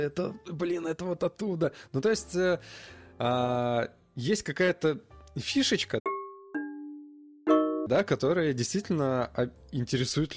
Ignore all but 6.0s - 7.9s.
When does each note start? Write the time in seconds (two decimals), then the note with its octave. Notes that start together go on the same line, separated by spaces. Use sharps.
6.06 G4
6.55 D4
7.47 D#4 F#4 A#4 D#5 C#6